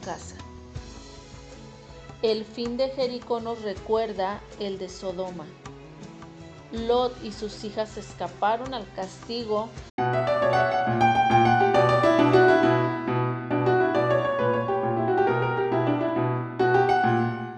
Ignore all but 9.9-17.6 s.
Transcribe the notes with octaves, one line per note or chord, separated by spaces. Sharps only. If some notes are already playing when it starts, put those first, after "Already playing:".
B2 F#5
E5
D5
B2 C#5
F#5
E5
F#5
A#2
G5
G5
A#2 G5
F#5
G4
B2 D5
D5
E4
B2 D4
F#4
E4
B2 E4
B2
B2 D4
F#4
E4
B2 D5
C#5
C#5
A#2 B4
C#5
G4
A#2
E4
F#4
G4
B2 A#4
A#4
G4
B2 E4
D4
E4
B2
B2 F#4
G4
F#5
A#2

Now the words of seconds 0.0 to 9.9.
casa. El fin de Jericó nos recuerda el de Sodoma. Lot y sus hijas escaparon al castigo